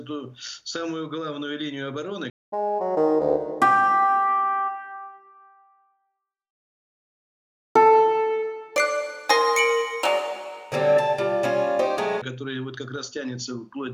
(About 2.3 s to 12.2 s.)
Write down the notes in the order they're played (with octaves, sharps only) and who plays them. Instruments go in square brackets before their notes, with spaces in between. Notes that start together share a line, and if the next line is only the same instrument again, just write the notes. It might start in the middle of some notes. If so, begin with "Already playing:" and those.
[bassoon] G#3
F#3
D#3
D2
[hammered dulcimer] G4
[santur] A4
[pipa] D5 [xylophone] F#6 C7 D7
[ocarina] A#4 [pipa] G#5 C6 [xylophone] D#6 A#6
[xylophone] C#7 D7 F#7
[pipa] F#3 G#3 [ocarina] D5 [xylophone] F7
[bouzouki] D3 F#3 G3 C4
A5
G3 F4
G3 C#4 F4
D#4 G4 C5
F#3 G#3 A3